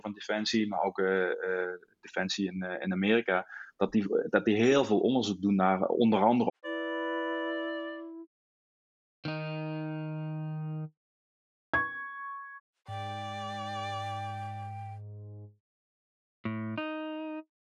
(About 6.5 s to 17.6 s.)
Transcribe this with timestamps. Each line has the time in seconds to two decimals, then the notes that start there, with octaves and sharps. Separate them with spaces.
6.65 E4 B4 D5
9.25 D#3 D#4
11.74 C#6 G#6
12.88 G#2 D5 G5
16.45 A2
16.78 D#4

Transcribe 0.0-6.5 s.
van Defensie, maar ook eh, Defensie in, in Amerika, dat die, dat die heel veel onderzoek doen naar onder andere